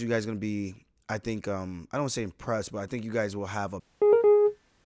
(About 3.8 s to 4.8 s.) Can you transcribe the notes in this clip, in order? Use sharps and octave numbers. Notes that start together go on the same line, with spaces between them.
G#4
A#4
G#4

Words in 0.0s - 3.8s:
You guys are gonna be, I think, um, I don't say impressed, but I think you guys will have a